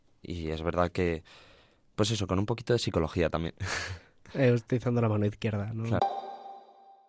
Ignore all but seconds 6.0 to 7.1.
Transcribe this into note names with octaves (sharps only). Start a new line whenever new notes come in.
G5